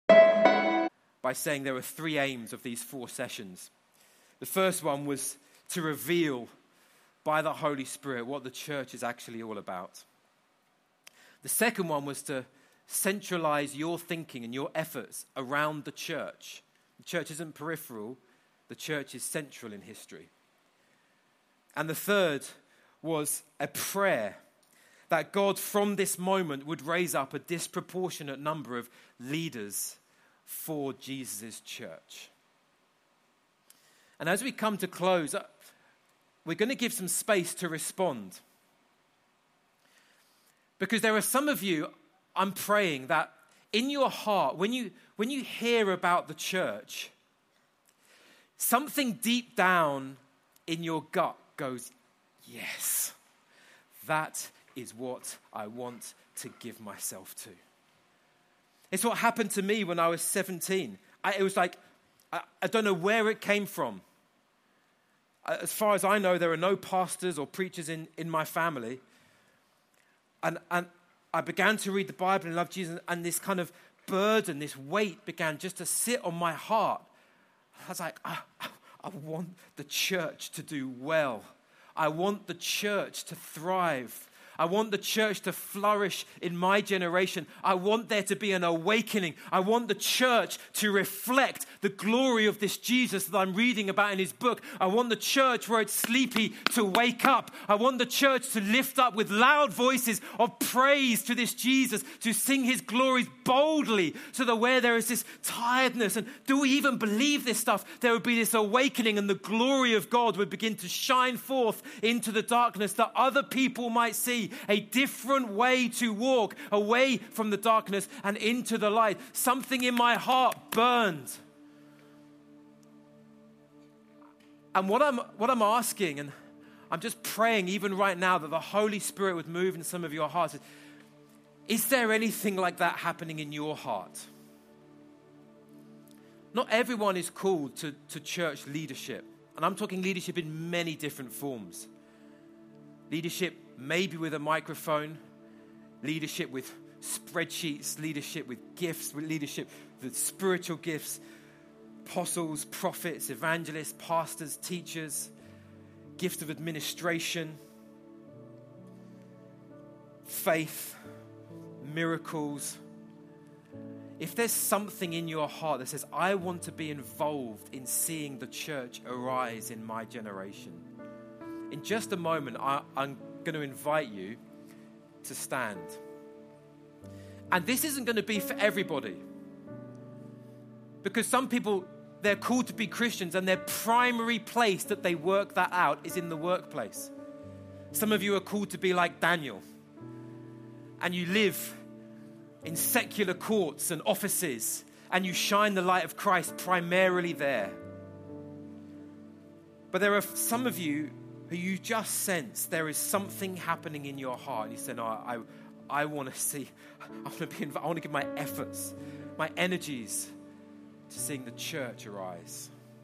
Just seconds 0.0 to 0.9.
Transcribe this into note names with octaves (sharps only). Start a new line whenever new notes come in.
G#3 E5
E4 F#5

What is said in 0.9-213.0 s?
by saying there were three aims of these four sessions. The first one was to reveal by the Holy Spirit what the church is actually all about. The second one was to centralize your thinking and your efforts around the church. The church isn't peripheral, the church is central in history. And the third was a prayer that God, from this moment, would raise up a disproportionate number of leaders for Jesus' church. And as we come to close, uh, we're going to give some space to respond. Because there are some of you, I'm praying that in your heart, when you, when you hear about the church, something deep down in your gut goes, Yes, that is what I want to give myself to. It's what happened to me when I was 17. I, it was like, I, I don't know where it came from. As far as I know, there are no pastors or preachers in, in my family. And, and I began to read the Bible and love Jesus, and this kind of burden, this weight began just to sit on my heart. I was like, I, I want the church to do well. I want the church to thrive. I want the church to flourish in my generation. I want there to be an awakening. I want the church to reflect the glory of this Jesus that I'm reading about in his book. I want the church where it's sleepy to wake up. I want the church to lift up with loud voices of praise to this Jesus, to sing his glories boldly, so that where there is this tiredness and do we even believe this stuff, there would be this awakening and the glory of God would begin to shine forth into the darkness that other people might see a different way to walk away from the darkness and into the light. Something in my heart burned. And what I'm, what I'm asking, and I'm just praying even right now that the Holy Spirit would move in some of your hearts. Is there anything like that happening in your heart? Not everyone is called to, to church leadership. And I'm talking leadership in many different forms. Leadership maybe with a microphone, leadership with spreadsheets, leadership with gifts, with leadership with spiritual gifts, apostles, prophets, evangelists, pastors, teachers, gift of administration, faith, miracles. if there's something in your heart that says, I want to be involved in seeing the church arise in my generation, in just a moment, I, am going to invite you to stand. And this isn't going to be for everybody. Because some people, they're called to be Christians, and their primary place that they work that out is in the workplace. Some of you are called to be like Daniel, and you live in secular courts and offices, and you shine the light of Christ primarily there. But there are some of you who you just sense there is something happening in your heart. You say, No, I, I want to see, I want to be I want to give my efforts, my energies to seeing the church arise.